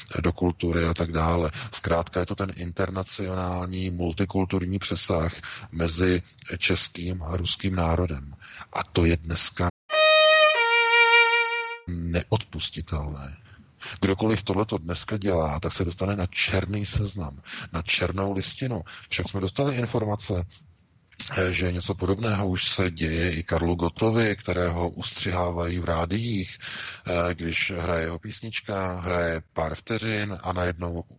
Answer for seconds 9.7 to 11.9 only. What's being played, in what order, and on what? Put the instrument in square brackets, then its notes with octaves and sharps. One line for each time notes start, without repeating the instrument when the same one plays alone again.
[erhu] D#5
A#4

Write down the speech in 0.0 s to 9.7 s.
do kultury a tak dále. Zkrátka je to ten internacionální multikulturní přesah mezi českým a ruským národem. A to je dneska